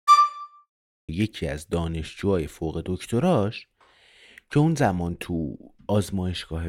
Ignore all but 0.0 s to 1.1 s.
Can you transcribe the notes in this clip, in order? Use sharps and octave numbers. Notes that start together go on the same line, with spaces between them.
D6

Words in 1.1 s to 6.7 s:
یکی از دانشجوهای فوق دکتراش که اون زمان تو آزمایشگاه